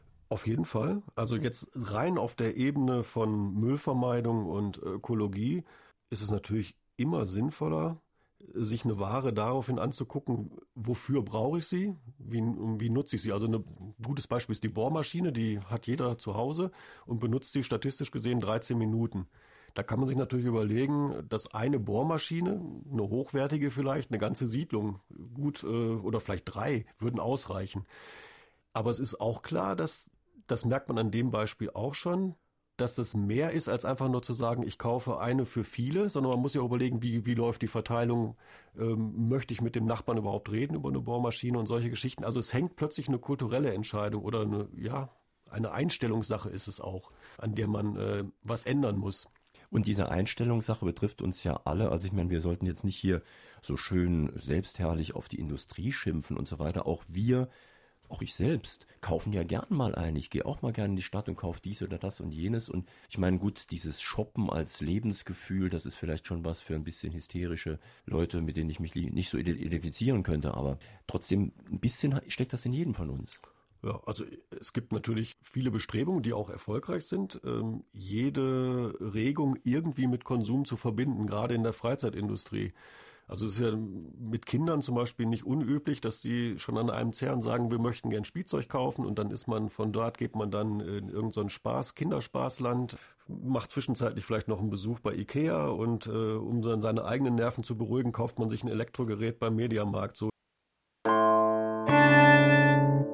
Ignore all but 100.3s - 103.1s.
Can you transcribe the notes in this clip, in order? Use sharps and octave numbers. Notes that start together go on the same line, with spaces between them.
A2 A3 C6
C#3 D4 A5 C#6